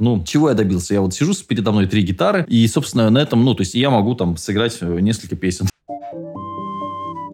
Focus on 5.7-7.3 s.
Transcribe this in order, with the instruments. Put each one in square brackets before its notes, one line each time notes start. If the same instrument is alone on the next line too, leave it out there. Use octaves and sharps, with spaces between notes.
[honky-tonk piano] D4 [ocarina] F5
[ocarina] F5
[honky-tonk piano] E3 [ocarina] C5
[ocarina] D5
[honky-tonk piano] G2 [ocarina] C6
[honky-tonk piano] G3
D4
E3
[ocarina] B5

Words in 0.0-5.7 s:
Ну, чего я добился? Я вот сижу, передо мной три гитары, и, собственно, на этом, ну, то есть, я могу там сыграть э, несколько песен.